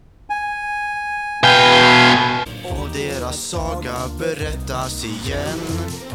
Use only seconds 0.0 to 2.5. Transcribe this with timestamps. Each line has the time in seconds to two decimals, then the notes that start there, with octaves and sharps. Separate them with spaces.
0.30 G#5
1.43 B2 B4 F5 G5 G#5